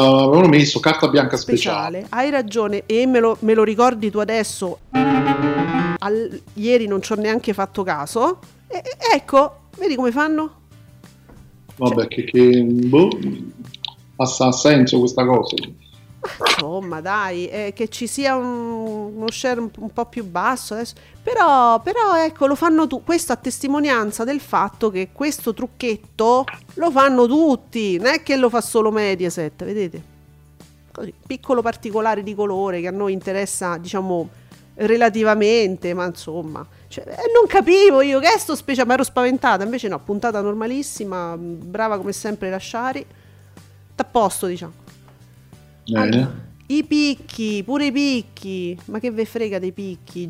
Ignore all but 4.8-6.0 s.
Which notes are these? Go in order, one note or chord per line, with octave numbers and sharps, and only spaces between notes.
D3 C4
C#4
C#3 C4
C#3 C#4
D3 D4
E3 C#4
E3
C4
F3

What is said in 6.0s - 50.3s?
al- ieri non ci ho neanche fatto caso. E, ecco, vedi come fanno? Vabbè, che, che boh, ha senso questa cosa. Insomma, dai, eh, che ci sia un- uno share un, un po' più basso adesso. Però, però, ecco, lo fanno tu. Questo a testimonianza del fatto che questo trucchetto lo fanno tutti. Non è che lo fa solo Mediaset, vedete? Così, piccolo particolare di colore che a noi interessa, diciamo, relativamente, ma insomma. Cioè, eh, non capivo io che è sto speciale, ma ero spaventata. Invece no, puntata normalissima, brava come sempre Lasciari. T'apposto, diciamo. Bene. I picchi, pure i picchi. Ma che ve frega dei picchi?